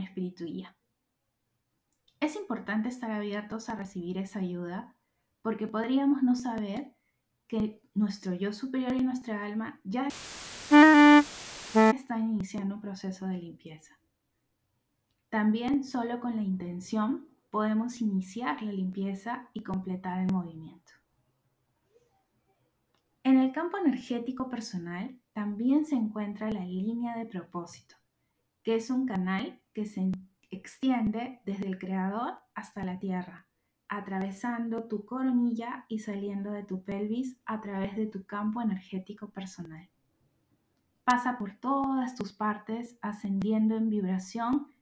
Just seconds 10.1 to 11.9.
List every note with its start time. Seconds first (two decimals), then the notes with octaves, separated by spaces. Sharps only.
10.71 D4
10.83 D#4
10.94 D4
11.74 A3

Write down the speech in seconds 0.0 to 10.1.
espíritu guía. Es importante estar abiertos a recibir esa ayuda porque podríamos no saber que nuestro yo superior y nuestra alma ya